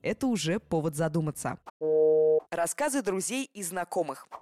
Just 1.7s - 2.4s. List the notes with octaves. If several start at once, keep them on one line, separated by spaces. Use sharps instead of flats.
D#3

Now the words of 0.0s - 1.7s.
Это уже повод задуматься.